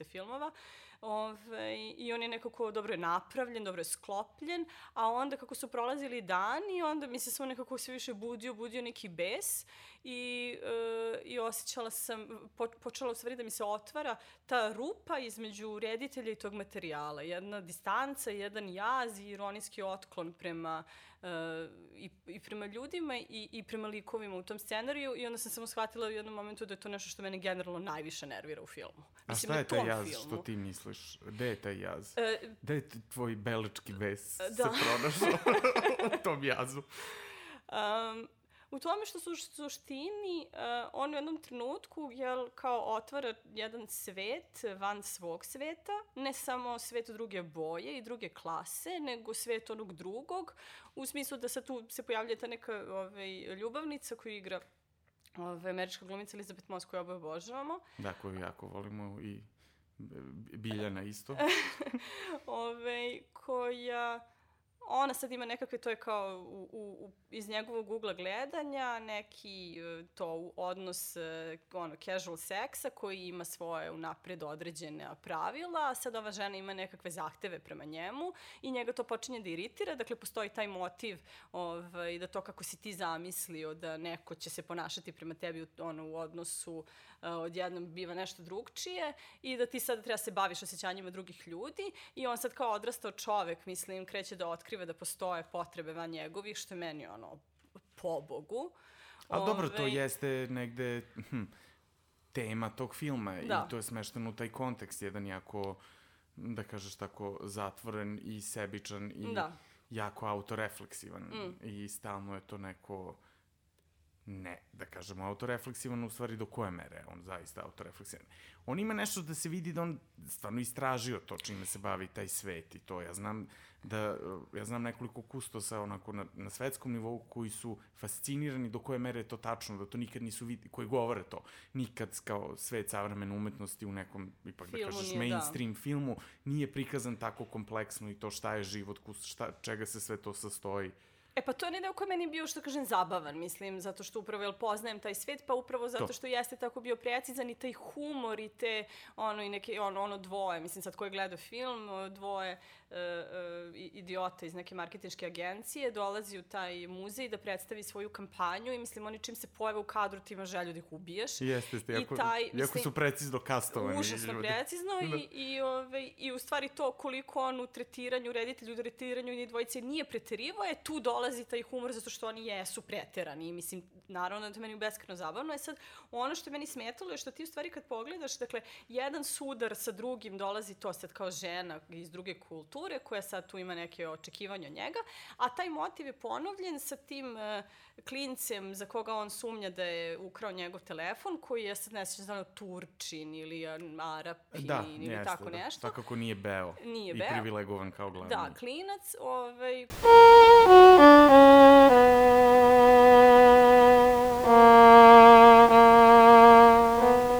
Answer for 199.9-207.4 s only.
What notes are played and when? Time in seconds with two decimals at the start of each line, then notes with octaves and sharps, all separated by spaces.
200.05 A#4
200.68 F#4
201.00 D4
201.31 C#4
201.94 B3
204.47 A#3
205.72 A#3
206.99 B3